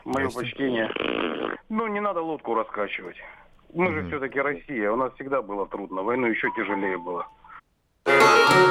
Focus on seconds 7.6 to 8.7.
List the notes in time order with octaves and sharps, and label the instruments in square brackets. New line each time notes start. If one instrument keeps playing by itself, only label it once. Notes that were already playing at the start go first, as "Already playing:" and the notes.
[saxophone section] F2 C#3
[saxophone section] G#3 C#4 [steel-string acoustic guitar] A4
[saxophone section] A#4
[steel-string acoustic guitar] D3 F#3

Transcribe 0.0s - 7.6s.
Мое почтение. Ну, не надо лодку раскачивать. Мы же все-таки Россия, у нас всегда было трудно, войну еще тяжелее было.